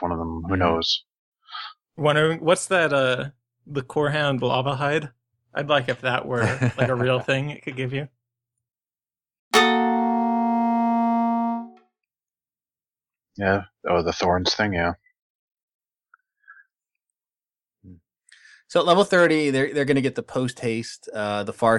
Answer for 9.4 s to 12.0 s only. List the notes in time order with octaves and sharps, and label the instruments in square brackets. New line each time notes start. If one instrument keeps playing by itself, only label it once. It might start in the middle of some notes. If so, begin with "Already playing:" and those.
[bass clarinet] A#3 [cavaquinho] F#4 A4 D#6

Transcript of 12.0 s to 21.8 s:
Yeah. Oh, the thorns thing. Yeah. So at level 30, they're they're going to get the post haste, uh, the far